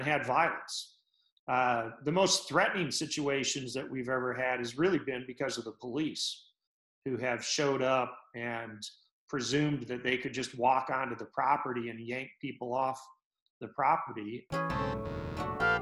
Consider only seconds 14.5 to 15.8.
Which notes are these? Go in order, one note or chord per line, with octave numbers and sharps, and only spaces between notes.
E3 C#4 G#4 B4
B1 G#2 C#3 A3 C4 A4
F1 D#2 A#2
A3 D4 F#4
A#1 G4 A4 B4 F5 G5